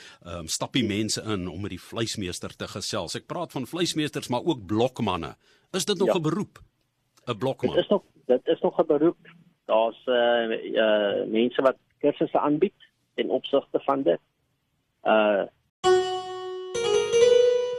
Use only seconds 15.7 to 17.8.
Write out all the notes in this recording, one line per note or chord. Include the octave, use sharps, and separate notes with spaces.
F#4
A#4
G#4
A#4
A#4
B4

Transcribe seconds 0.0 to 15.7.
Ehm um, stap die mense in om met die vleismeester te gesels. Ek praat van vleismeesters, maar ook blokmanne. Is dit nog 'n ja. beroep? 'n Blokman. Dit is nog dit is nog 'n beroep. Daar's uh uh mense wat kursusse aanbied in opsigte van dit. Uh